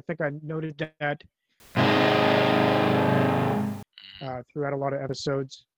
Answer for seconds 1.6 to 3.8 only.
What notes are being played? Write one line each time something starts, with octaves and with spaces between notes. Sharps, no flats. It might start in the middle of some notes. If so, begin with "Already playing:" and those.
G#2 C3 G#3 D#4